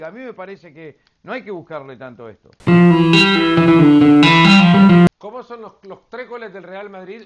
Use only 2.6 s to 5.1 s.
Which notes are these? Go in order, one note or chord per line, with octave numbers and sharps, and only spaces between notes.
F3
E3
G3
E3
E3
E3
D3
D3
E3
G3
F3
G3
F3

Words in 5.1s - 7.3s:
¿Cómo son los, los tres goles del Real Madrid?